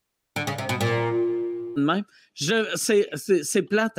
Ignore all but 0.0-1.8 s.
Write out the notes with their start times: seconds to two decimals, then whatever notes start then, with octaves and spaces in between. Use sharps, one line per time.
0.36 D3
0.47 C#3
0.58 C3
0.69 B2
0.81 A#2